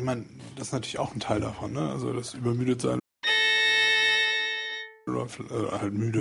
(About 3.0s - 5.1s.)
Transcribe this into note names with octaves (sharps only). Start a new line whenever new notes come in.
A4 A#6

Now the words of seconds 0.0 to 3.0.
meine, das ist natürlich auch ein Teil davon, ne? Also das übermüdet sein